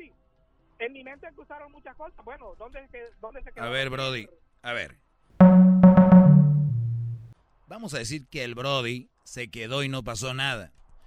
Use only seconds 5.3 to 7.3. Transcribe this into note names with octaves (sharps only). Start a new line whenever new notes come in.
F#3
F#3
F#3
F#3
D3
A#2